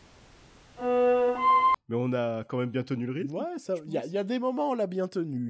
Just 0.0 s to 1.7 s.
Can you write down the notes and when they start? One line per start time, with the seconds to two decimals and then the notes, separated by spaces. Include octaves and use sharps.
0.81 B3
1.37 C6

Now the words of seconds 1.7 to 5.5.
Mais on a quand même bien tenu le rythme. Ouais, ça, il y, a- pense. y a des moments où on l'a bien tenu.